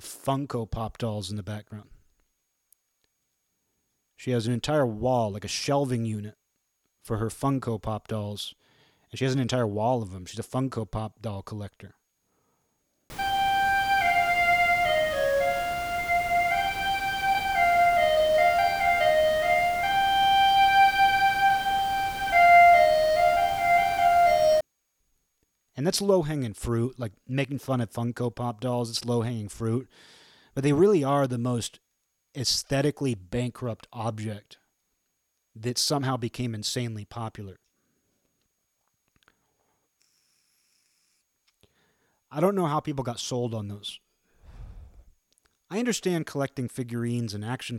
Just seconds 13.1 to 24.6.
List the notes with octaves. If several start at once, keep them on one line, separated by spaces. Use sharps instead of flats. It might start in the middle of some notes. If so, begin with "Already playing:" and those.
G5
F5
D#5
C#5
F5
G5
G5
F5
F5
D#5
D#5
F5
G5
F5
D#5
F5
G5
G5
F5
D#5
F5
G5
F5
G5
F5
D#5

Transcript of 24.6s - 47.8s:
And that's low hanging fruit, like making fun of Funko Pop dolls, it's low hanging fruit. But they really are the most aesthetically bankrupt object that somehow became insanely popular. I don't know how people got sold on those. I understand collecting figurines and action